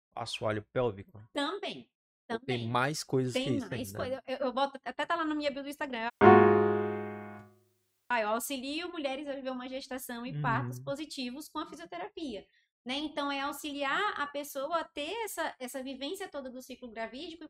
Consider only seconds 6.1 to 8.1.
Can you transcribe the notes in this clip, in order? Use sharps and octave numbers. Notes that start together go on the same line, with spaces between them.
G#2 G#3 F4 F#4